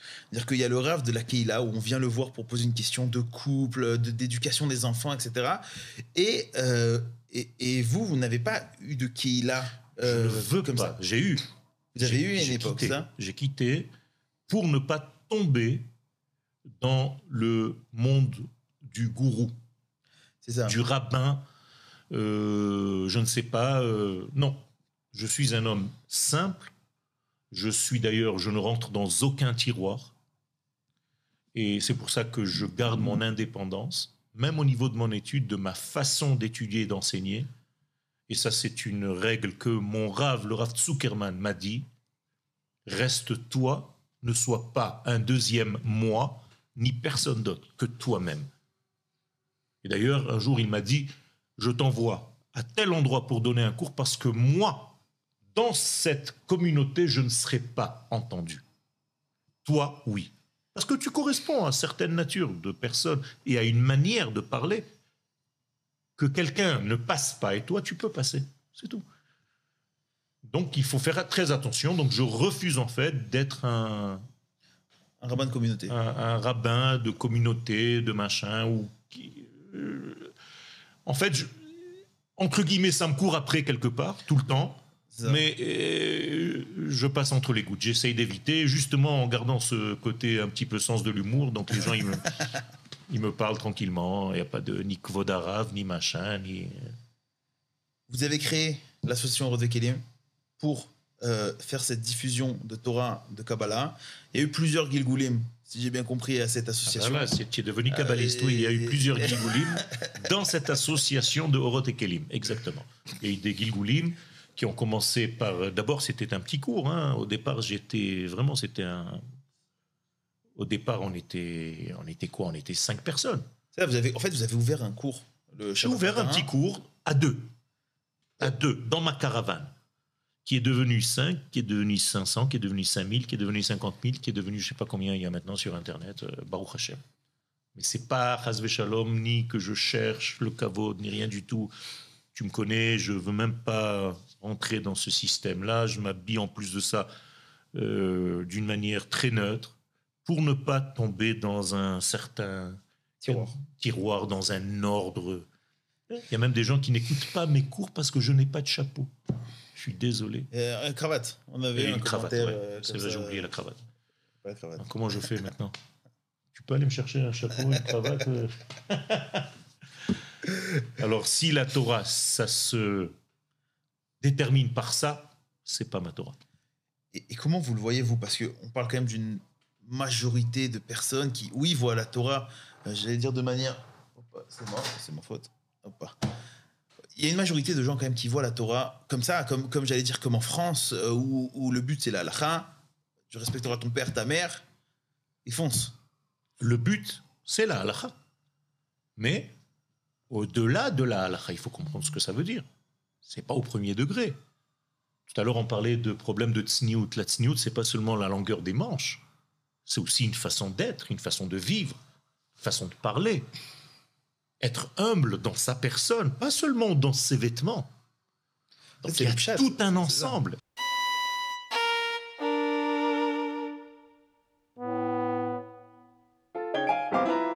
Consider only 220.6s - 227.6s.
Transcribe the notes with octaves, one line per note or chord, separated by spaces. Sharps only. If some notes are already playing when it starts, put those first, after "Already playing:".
B5
A#4
D4 A#4
A2 B3
F4 A4
C#3 D#4 C#5 G5 G#6 G7
F5 G#5 D7
F1 C2 B3 C5 F5 D6
E4 F4 B4 A#5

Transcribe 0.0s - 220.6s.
C'est-à-dire qu'il y a le Rav de la Keila où on vient le voir pour poser une question de couple, de- d'éducation des enfants, etc. Et, euh, et, et vous, vous n'avez pas eu de Keila euh, je veux comme pas. ça. J'ai eu. Vous avez eu une époque, quitté. ça J'ai quitté pour ne pas tomber dans le monde du gourou. Du rabbin, euh, je ne sais pas. euh, non, je suis un homme simple. Je suis d'ailleurs, je ne rentre dans aucun tiroir. Et c'est pour ça que je garde mon indépendance, même au niveau de mon étude, de ma façon d'étudier et d'enseigner. Et ça, c'est une règle que mon Rav, le Rav Zuckerman, m'a dit. Reste toi, ne sois pas un deuxième moi, ni personne d'autre que toi-même. Et d'ailleurs, un jour, il m'a dit, je t'envoie à tel endroit pour donner un cours parce que moi, dans cette communauté, je ne serai pas entendu. Toi, oui. Parce que tu corresponds à certaines natures de personnes et à une manière de parler que quelqu'un ne passe pas et toi, tu peux passer. C'est tout. Donc, il faut faire très attention. Donc, je refuse en fait d'être un, Un rabbin de communauté. un, un rabbin de communauté, de machin, ou qui- en fait, je- entre guillemets, ça me court après quelque part, tout le temps, ça. mais euh, je passe entre les gouttes. J'essaye d'éviter, justement en gardant ce côté un petit peu sens de l'humour, donc les gens, ils me, ils me parlent tranquillement, il n'y a pas de ni kvodarav, ni machin, ni... Vous avez créé l'association Kelim pour euh, faire cette diffusion de Torah, de Kabbalah. Il y a eu plusieurs Gilgulim, si j'ai bien compris, à cette association. Voilà, c'est tu es devenu kabbaliste. Euh, oui, il y a eu et- plusieurs Gilgulim dans cette association de Horot et Kelim, exactement. Il y a eu des Gilgulim qui ont commencé par. D'abord, c'était un petit cours. hein. Au départ, j'étais vraiment, c'était un. Au départ, on était, on était quoi? On était cinq personnes. Là, vous avez, en fait, vous avez ouvert un cours. J'ai ouvert un petit cours à deux. À deux, dans ma caravane. Qui est devenu 5, qui est devenu 500, qui est devenu 5000, qui est devenu 50 000, qui est devenu je sais pas combien il y a maintenant sur Internet, euh, Baruch Hashem. Mais c'est pas Chazve Shalom, ni que je cherche le kavod, ni rien du tout. Tu me connais, je veux même pas rentrer dans ce système-là. Je m'habille en plus de ça euh, d'une manière très neutre pour ne pas tomber dans un certain Tiroir. tiroir, dans un ordre. Il y a même des gens qui n'écoutent pas mes cours parce que je n'ai pas de chapeau. Je suis désolé. Euh, une cravate. On avait Et un une cravate, ouais. euh, c'est vrai, j'ai oublié la cravate. Ouais, cravate. Alors, comment je fais maintenant? Tu peux aller me chercher un chapeau, une cravate euh Alors, si la Torah, ça se détermine par ça, c'est pas ma Torah. Et, et comment vous le voyez, vous? Parce qu'on parle quand même d'une majorité de personnes qui, oui, voient la Torah, euh, j'allais dire de manière. C'est moi, c'est ma faute. Hop. Il y a une majorité de gens quand même qui voient la Torah comme ça, comme, comme j'allais dire, comme en France, euh, où, le but c'est la halakha, tu respecteras ton père, ta mère, et fonce. Le but, c'est la halakha. Mais au-delà de la halakha, il faut comprendre ce que ça veut dire. C'est pas au premier degré. Tout à l'heure, on parlait de problème de tsniout. La tsniout, c'est pas seulement la longueur des manches. C'est aussi une façon d'être, une façon de vivre, une façon de parler. Être humble dans sa personne, pas seulement dans ses vêtements. Donc il y a tout un ensemble.